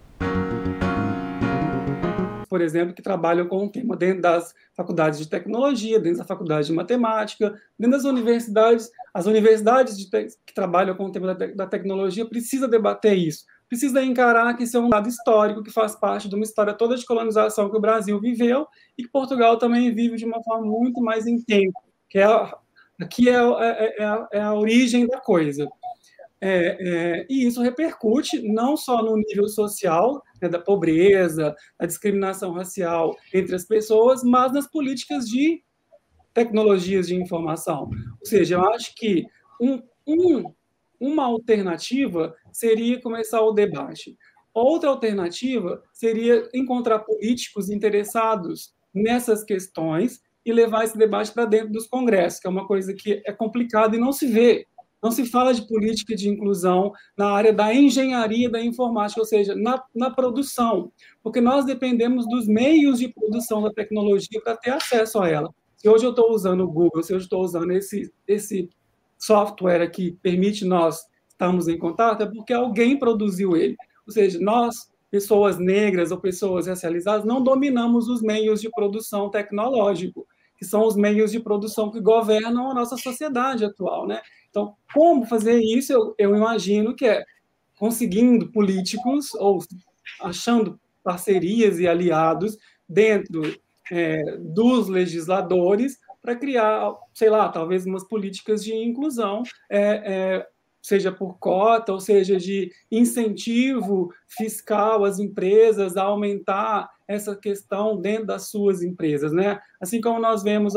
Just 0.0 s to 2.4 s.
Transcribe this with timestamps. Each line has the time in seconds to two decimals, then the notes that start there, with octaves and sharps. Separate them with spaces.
0.20 F#2 D#3 F#3 A#3 C#4
0.35 F#2
0.51 A#2
0.65 F#2
0.81 F#2 C3 D#3 F#3 C#4 F4
0.97 G#2
1.41 A#2 C#3 F#3 A#3 F4
1.52 C3
1.61 D#3
1.73 C3
1.87 C#3
2.02 A#2 F3 G#3 D#4
2.18 F#3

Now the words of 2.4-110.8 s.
por exemplo, que trabalham com o tema dentro das faculdades de tecnologia, dentro da faculdade de matemática, dentro das universidades, as universidades que trabalham com o tema da, te da tecnologia precisa debater isso precisa encarar que isso é um dado histórico que faz parte de uma história toda de colonização que o Brasil viveu e que Portugal também vive de uma forma muito mais intensa, que é a, aqui é, é, é, a, é a origem da coisa. É, é, e isso repercute não só no nível social, né, da pobreza, da discriminação racial entre as pessoas, mas nas políticas de tecnologias de informação. Ou seja, eu acho que um, um uma alternativa seria começar o debate. Outra alternativa seria encontrar políticos interessados nessas questões e levar esse debate para dentro dos congressos, que é uma coisa que é complicada e não se vê. Não se fala de política de inclusão na área da engenharia da informática, ou seja, na, na produção, porque nós dependemos dos meios de produção da tecnologia para ter acesso a ela. Se hoje eu estou usando o Google, se hoje estou usando esse, esse software que permite nós estarmos em contato, é porque alguém produziu ele. Ou seja, nós, pessoas negras ou pessoas racializadas, não dominamos os meios de produção tecnológico, que são os meios de produção que governam a nossa sociedade atual, né? Então, como fazer isso? Eu, eu imagino que é conseguindo políticos ou achando parcerias e aliados dentro é, dos legisladores para criar, sei lá, talvez umas políticas de inclusão, é, é, seja por cota, ou seja, de incentivo fiscal às empresas a aumentar essa questão dentro das suas empresas, né? Assim como nós vemos